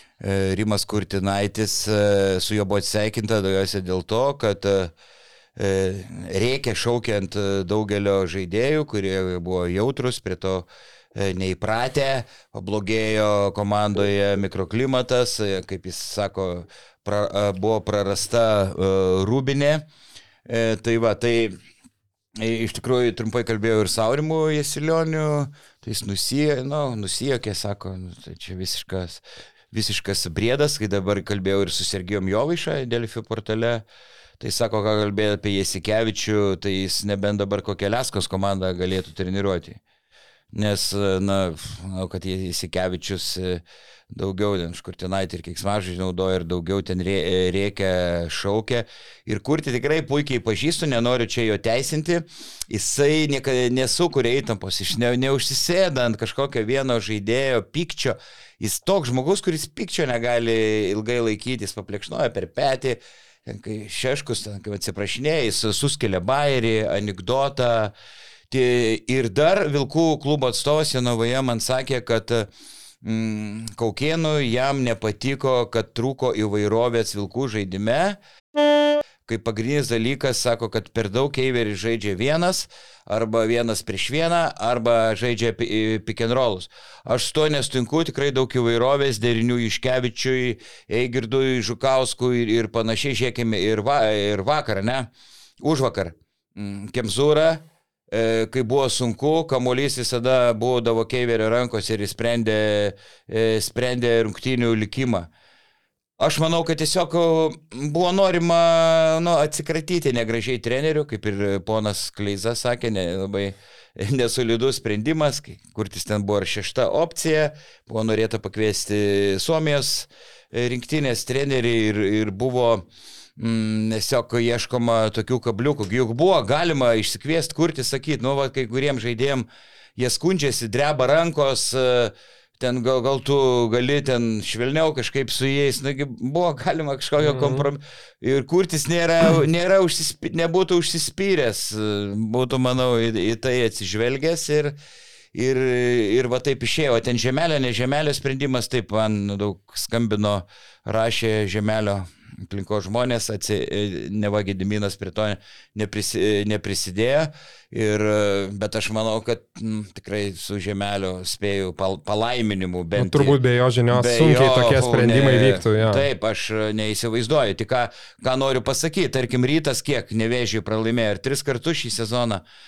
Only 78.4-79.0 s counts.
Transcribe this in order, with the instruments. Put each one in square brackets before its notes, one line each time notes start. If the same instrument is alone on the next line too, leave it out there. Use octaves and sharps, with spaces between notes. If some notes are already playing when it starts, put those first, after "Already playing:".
[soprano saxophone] D4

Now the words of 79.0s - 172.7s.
Kaip pagrindinis dalykas, sako, kad per daug keiveris žaidžia vienas, arba vienas prieš vieną, arba žaidžia pi- pick and rollus. Aš su to nesutinku, tikrai daug įvairovės, derinių Iškevičiui, Eigirdui, Žukauskui ir, ir panašiai, žiūrėkime, ir, va, ir vakar, ne? Už vakar. Mm, Kemzūra, e, kai buvo sunku, kamuolys visada būdavo Keiverio rankose ir jis sprendė, e, sprendė rungtynių likimą. Aš manau, kad tiesiog buvo norima nu, atsikratyti negražiai trenerių, kaip ir ponas Kleiza sakė, ne, labai nesolidus sprendimas, kurtis ten buvo ir šešta opcija, buvo norėta pakviesti Suomijos e, rinktinės trenerių ir, ir buvo mm, tiesiog ieškoma tokių kabliukų. Juk buvo galima išsikviesti, kurti, sakyti, nu, va, kai kuriems žaidėjim jie skundžiasi, dreba rankos, e, ten gal, gal tu gali ten švelniau kažkaip su jais, nagi buvo galima kažkokio Mhm. kompromiso. Ir kurtis nėra, nėra užsispi, nebūtų užsispyręs, e, būtų, manau, į, į tai atsižvelgęs ir, ir, ir va taip išėjo. Ten žemelio, ne žemelio sprendimas, taip man daug skambino, rašė žemelio aplinko žmonės, atsi, neva Gediminas prie to neprisi, neprisidėjo, ir, bet aš manau, kad m, tikrai su žemelio spėjau pal, palaiminimu Nu, bent. turbūt be jo žinios Be sunkiai jo, tokie sprendimai ne, vyktų. Jo. Taip, aš e, neįsivaizduoju. Tik ką, ką noriu pasakyti, tarkim, rytas kiek nevėžiai pralaimėjo ir tris kartus šį sezoną.